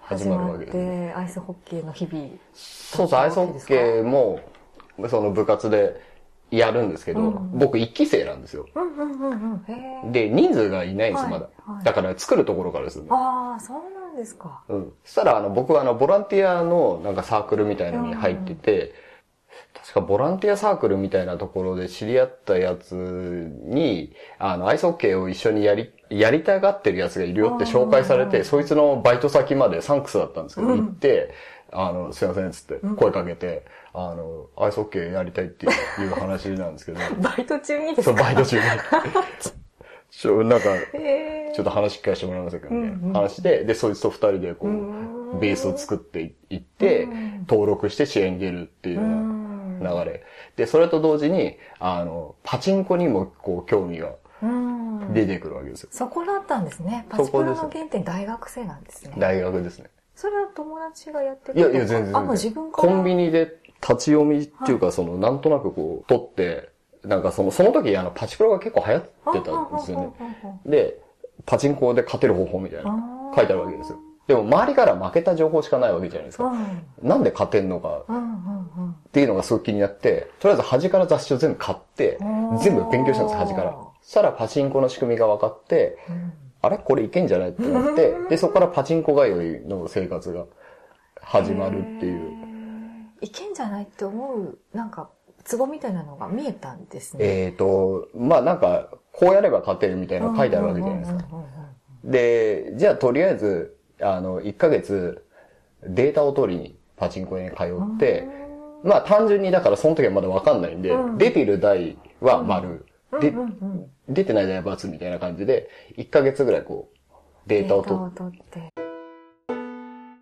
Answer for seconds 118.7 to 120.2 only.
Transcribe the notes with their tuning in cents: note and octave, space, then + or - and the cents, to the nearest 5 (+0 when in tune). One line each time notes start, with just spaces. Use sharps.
E4 +0 B4 +0
B3 -5 A4 -10